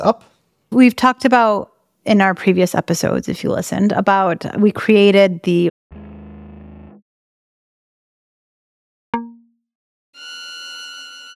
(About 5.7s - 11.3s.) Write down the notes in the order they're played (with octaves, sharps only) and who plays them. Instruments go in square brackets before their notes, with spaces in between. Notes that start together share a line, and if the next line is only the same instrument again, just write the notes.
[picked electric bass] D#2 G#3
[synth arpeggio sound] A#3
[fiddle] F6 F#6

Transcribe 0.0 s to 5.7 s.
up. We've talked about in our previous episodes, if you listened, about we created the